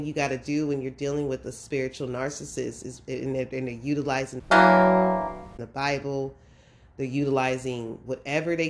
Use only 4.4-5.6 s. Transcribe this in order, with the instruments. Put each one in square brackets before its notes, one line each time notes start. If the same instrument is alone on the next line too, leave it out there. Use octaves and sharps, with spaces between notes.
[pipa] D3 E3 A#3 [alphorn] F#3